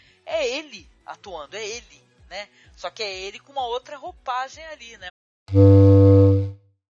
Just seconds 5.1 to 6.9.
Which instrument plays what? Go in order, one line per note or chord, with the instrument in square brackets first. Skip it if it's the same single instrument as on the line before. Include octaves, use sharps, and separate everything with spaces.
[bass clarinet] G2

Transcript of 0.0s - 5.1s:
é ele atuando, é ele, né? Só que é ele com uma outra roupagem ali, né?